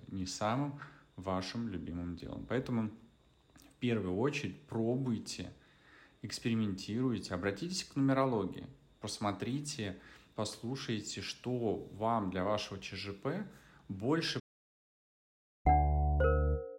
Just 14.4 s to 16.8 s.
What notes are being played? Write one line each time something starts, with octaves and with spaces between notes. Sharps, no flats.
D2 D4 F#5
A#4 C5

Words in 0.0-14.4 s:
не самым вашим любимым делом. Поэтому в первую очередь пробуйте, экспериментируйте, обратитесь к нумерологии, посмотрите, послушайте, что вам для вашего ЧЖП больше